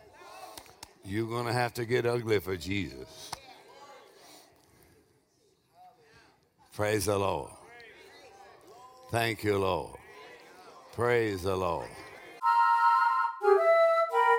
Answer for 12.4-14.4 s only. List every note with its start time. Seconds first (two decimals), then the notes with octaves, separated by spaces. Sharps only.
12.42 A#5 C6 E6 F6
13.41 G4 G#4 G#5 F6
13.58 E5 E6
14.11 A#4 G5 B5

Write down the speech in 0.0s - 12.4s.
You're going to have to get ugly for Jesus. Praise the Lord. Thank you, Lord. Praise the Lord.